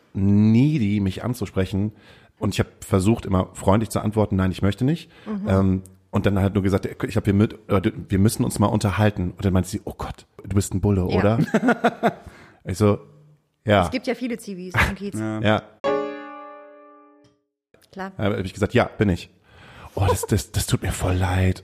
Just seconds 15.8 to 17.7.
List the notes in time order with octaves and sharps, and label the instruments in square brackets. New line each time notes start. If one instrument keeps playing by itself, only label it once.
[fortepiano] D4 G#4 C#5